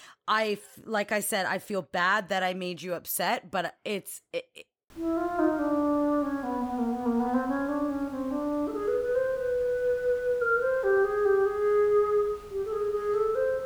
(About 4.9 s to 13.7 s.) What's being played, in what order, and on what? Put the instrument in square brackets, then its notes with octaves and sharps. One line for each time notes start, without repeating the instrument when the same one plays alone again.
[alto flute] E4
F4
D#4
D4
C#4
B3
B3
A#3
B3
A#3
B3
C4
C#4
D4
C#4
C4
D4
A4
G#4
B4
B4
C5
B4
A#4
B4
C5
G4
G#4
G4
G#4
G4
A4
G#4
G#4
A4
C5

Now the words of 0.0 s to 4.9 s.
i like I said I feel bad that I made you upset, but it's it,